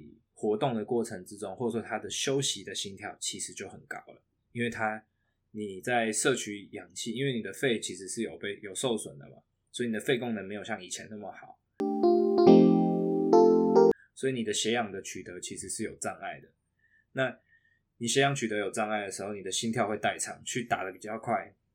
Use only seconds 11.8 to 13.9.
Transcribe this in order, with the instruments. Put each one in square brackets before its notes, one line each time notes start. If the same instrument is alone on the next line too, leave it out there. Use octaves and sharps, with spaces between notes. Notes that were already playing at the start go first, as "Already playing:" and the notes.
Already playing: [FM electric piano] A3 D4 G4
F4
F4
F3 A3 C4 D#4 G4
F4 A4
G4 A#4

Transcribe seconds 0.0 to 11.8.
活动的过程之中，或者说他的休息的心跳其实就很高了，因为他你在摄取氧气，因为你的肺其实是有被有受损的嘛，所以你的肺功能没有像以前那么好，